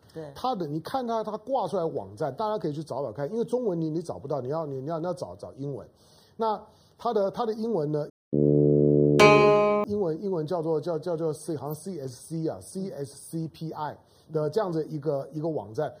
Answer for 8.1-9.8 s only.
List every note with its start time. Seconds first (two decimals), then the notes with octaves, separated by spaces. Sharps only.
8.33 D2
9.19 G#3